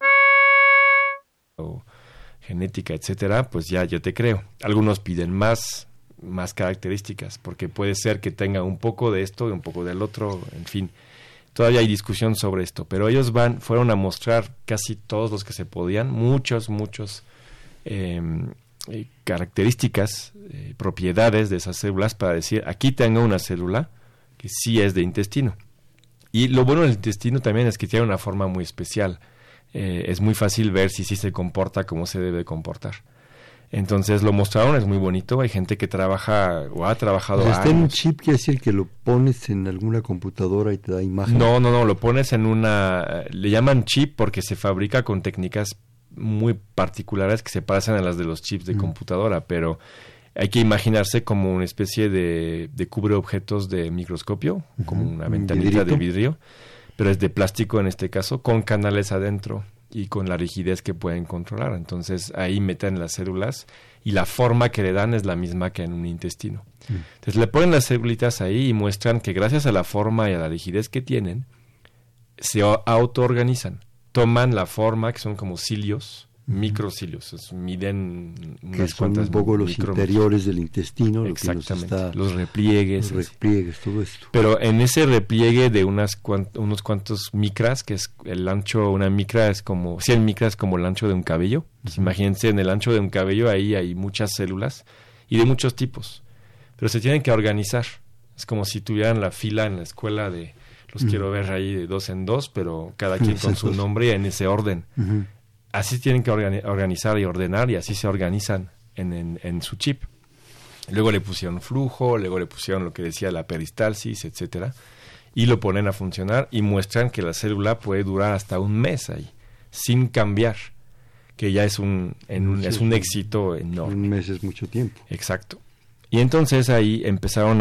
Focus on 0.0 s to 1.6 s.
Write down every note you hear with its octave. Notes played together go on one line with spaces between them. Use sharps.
C#5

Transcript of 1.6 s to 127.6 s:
o genética, etcétera, pues ya yo te creo. Algunos piden más, más características, porque puede ser que tenga un poco de esto y un poco del otro, en fin. Todavía hay discusión sobre esto, pero ellos van, fueron a mostrar casi todos los que se podían, muchos, muchos em, eh, características, eh, propiedades de esas células para decir, aquí tengo una célula que sí es de intestino. Y lo bueno del intestino también es que tiene una forma muy especial. Eh, es muy fácil ver si sí se comporta como se debe comportar. Entonces lo mostraron, es muy bonito. Hay gente que trabaja o ha trabajado. está en un chip, quiere decir que lo pones en alguna computadora y te da imagen. No, no, no, lo pones en una. Le llaman chip porque se fabrica con técnicas muy particulares que se parecen a las de los chips de mm. computadora, pero hay que imaginarse como una especie de, de cubre objetos de microscopio, como una ventanita de vidrio, pero es de plástico en este caso, con canales adentro y con la rigidez que pueden controlar. Entonces ahí meten las células y la forma que le dan es la misma que en un intestino. Mm. Entonces le ponen las célulitas ahí y muestran que gracias a la forma y a la rigidez que tienen, se autoorganizan. Toman la forma, que son como cilios, microcilios, miden unas que un poco los interiores del intestino, Exactamente, los repliegues, los repliegues, todo esto. Pero en ese repliegue de unas unos cuantos micras, que es el ancho, una micra es como 100 micras como el ancho de un cabello. imagínense en el ancho de un cabello ahí hay muchas células y de muchos tipos, pero se tienen que organizar. Es como si tuvieran la fila en la escuela de los quiero ver ahí de dos en dos, pero cada quien con su nombre y en ese orden así tienen que organizar y ordenar y así se organizan en, en, su chip. Luego le pusieron flujo, luego le pusieron lo que decía la peristalsis, etcétera, y lo ponen a funcionar y muestran que la célula puede durar hasta un mes ahí, sin cambiar, que ya es un, es un éxito enorme. Un mes es mucho tiempo. Exacto. Y entonces ahí empezaron